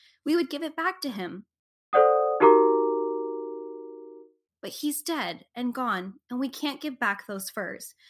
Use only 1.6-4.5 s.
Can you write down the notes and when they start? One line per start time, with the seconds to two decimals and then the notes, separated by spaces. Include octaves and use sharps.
1.93 A4 C5 D5 F#5 D#6
2.40 D#4 F#4 G4 A#4 A#5 D6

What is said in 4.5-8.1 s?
But he's dead and gone, and we can't give back those furs.